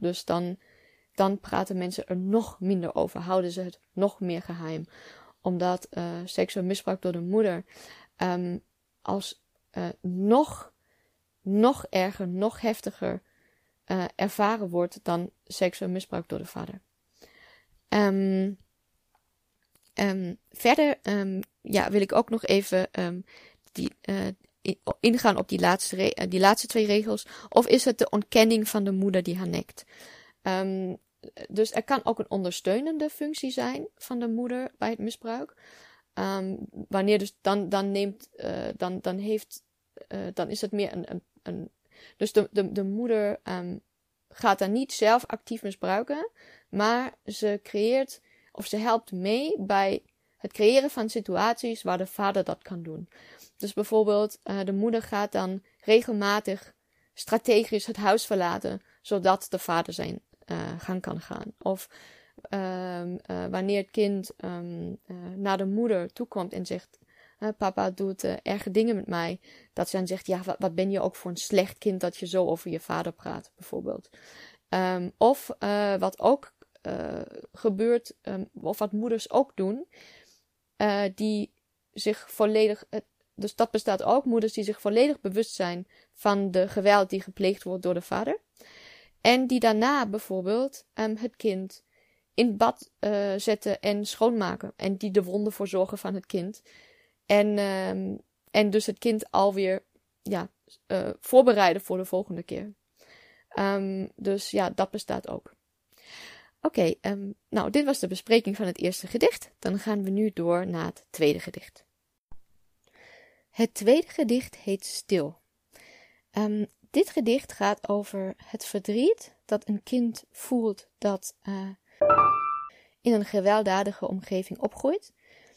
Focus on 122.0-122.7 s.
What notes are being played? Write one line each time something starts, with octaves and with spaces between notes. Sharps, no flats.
D5
E6
D6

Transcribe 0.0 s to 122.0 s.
Dus dan, dan praten mensen er nog minder over, houden ze het nog meer geheim. Omdat uh, seksueel misbruik door de moeder um, als nog, nog erger, nog heftiger ervaren wordt dan seksueel misbruik door de vader. Um, um, verder um, ja, wil ik ook nog even um, die, uh, ingaan op die laatste, uh, die laatste twee regels. Of is het de ontkenning van de moeder die haar nekt? dus er kan ook een ondersteunende functie zijn van de moeder bij het misbruik. wanneer dus dan, dan neemt, uh, dan, dan heeft, dan is het meer een, een, een dus de, de, de moeder gaat dan niet zelf actief misbruiken, maar ze creëert of ze helpt mee bij het creëren van situaties waar de vader dat kan doen. Dus bijvoorbeeld, uh, de moeder gaat dan regelmatig strategisch het huis verlaten, zodat de vader zijn uh, gang kan gaan. Of uh, wanneer het kind um, naar de moeder toekomt en zegt: Papa doet erge dingen met mij. Dat ze dan zegt: Ja, wat, ben je ook voor een slecht kind dat je zo over je vader praat, bijvoorbeeld. Um, of wat ook uh, gebeurt, um, of wat moeders ook doen, die zich volledig, dus dat bestaat ook, moeders die zich volledig bewust zijn van de geweld die gepleegd wordt door de vader. En die daarna bijvoorbeeld um, het kind in bad zetten en schoonmaken. En die de wonden voor zorgen van het kind. En, um, en dus het kind alweer ja, voorbereiden voor de volgende keer. Um, dus ja, dat bestaat ook. Oké, ehm, nou, dit was de bespreking van het eerste gedicht. Dan gaan we nu door naar het tweede gedicht. Het tweede gedicht heet Stil. Dit gedicht gaat over het verdriet dat een kind voelt dat uh,